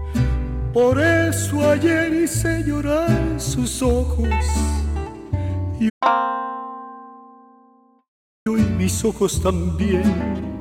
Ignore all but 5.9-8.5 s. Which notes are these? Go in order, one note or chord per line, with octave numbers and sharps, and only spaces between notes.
A#3 C4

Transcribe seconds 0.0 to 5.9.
Por eso ayer hice llorar sus ojos y